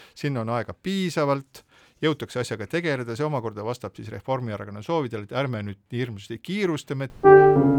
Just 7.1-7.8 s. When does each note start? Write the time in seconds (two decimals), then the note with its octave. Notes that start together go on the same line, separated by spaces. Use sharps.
7.24 D3 G4
7.56 C#3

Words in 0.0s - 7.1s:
sinna on aega piisavalt, jõutakse asjaga tegeleda, see omakorda vastab siis Reformierakonna soovidele, et ärme nüüd nii hirmsasti kiirustame,